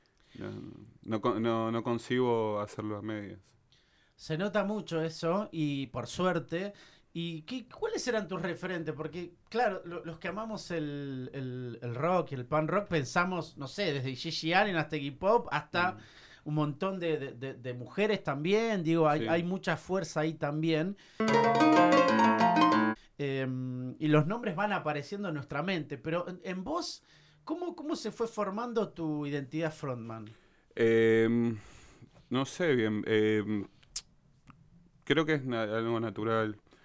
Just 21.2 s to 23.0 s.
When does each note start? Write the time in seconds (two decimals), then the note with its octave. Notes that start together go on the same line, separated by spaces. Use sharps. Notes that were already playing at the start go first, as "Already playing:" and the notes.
Already playing: A3
21.28 C#3
21.33 A#4
21.44 C#3
21.55 A#4
21.60 D#4
21.72 A#4
21.76 F3 C5
21.92 C#4
21.97 C5
22.08 A2
22.19 A#5
22.24 A3
22.40 F3 A#5
22.56 D#4
22.61 C6
22.72 A2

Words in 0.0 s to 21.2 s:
No, no, no, no concibo hacerlo a medias. Se nota mucho eso y por suerte. ¿Y qué, cuáles eran tus referentes? Porque, claro, lo- los que amamos el, el- el rock y el pan rock pensamos, no sé, desde Gigi Allen hasta Iggy Pop, hasta un montón de, de- de- de mujeres también. Digo, hay, Sí. hay mucha fuerza ahí también.